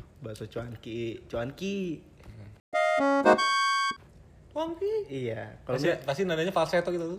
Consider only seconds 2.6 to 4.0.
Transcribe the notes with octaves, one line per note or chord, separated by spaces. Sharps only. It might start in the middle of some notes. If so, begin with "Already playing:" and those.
D#5 F5
C#4
G#3 A#3 D#4 F#4 C5
C#6 G6